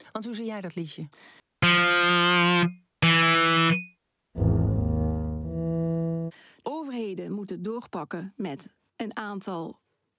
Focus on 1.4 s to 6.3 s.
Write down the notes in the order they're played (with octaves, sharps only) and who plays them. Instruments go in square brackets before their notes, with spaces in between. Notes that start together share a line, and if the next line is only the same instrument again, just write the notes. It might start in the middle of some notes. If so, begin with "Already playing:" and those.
[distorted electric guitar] F3
E3
[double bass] G#1 E2
D#2
E3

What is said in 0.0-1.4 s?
Want hoe zie jij dat liedje?